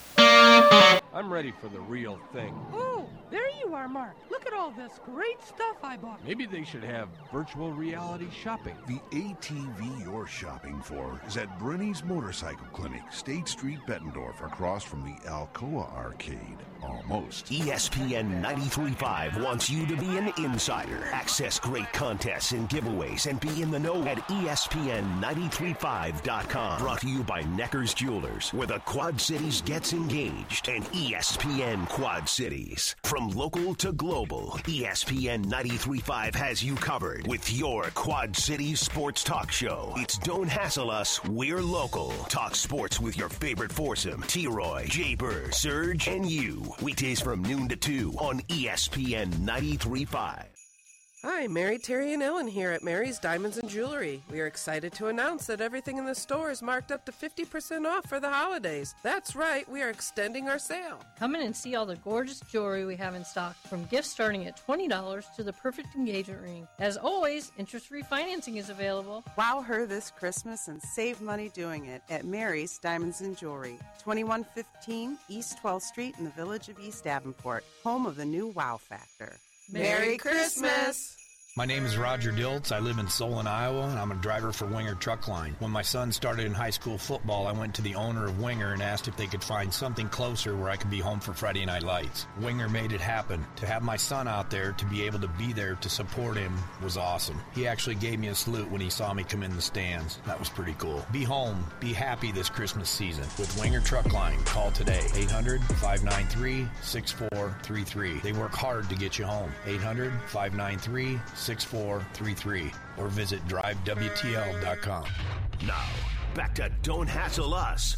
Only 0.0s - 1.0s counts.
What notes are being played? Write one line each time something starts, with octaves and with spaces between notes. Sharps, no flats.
A#3 D5
G#3
F#3